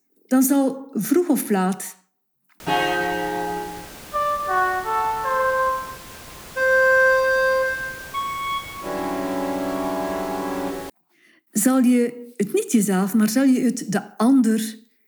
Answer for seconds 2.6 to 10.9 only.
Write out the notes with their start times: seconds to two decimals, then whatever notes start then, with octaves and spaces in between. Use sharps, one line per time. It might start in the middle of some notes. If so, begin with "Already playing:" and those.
2.66 F3 D#4 G#4
4.14 D5
4.48 F#4
4.85 A4
5.25 C5
6.56 C5
8.14 C#6
8.82 D3 E3 F#3 G3 C#4 E4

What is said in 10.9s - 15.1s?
zal je het niet jezelf, maar zal je het de ander